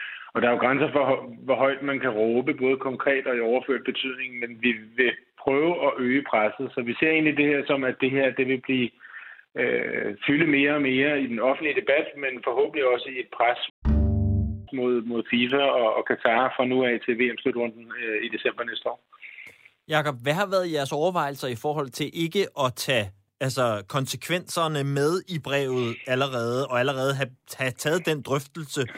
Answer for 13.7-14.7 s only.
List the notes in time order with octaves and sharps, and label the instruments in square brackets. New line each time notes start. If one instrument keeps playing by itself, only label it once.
[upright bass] D2 G2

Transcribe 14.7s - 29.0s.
mod, mod FIFA og, og Katar fra nu af til VM-slutrunden øh, i december næste år. Jakob, hvad har været jeres overvejelser i forhold til ikke at tage altså konsekvenserne med i brevet allerede, og allerede have, have taget den drøftelse,